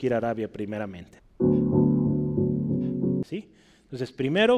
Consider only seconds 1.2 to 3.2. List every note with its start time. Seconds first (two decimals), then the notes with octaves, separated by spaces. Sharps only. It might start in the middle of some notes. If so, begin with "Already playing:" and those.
1.40 D2 D3 F#3 B3 F#4
1.72 D2 D3 F#3 B3 F#4
2.05 D2 D3 F#3 B3 F#4
2.37 D2 D3 F#3 B3 F#4
2.69 C#3 F#3 B3
3.01 C#3 F#3 B3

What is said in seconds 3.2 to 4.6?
¿sí? Entonces, primero